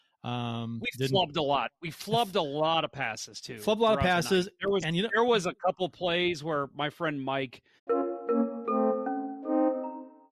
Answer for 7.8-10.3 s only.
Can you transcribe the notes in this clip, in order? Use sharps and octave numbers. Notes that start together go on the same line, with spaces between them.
C#4 F4 A#4
A#3 C#4 A#4
A3 C4 A4
C#4
C4 D#4 A4
A#5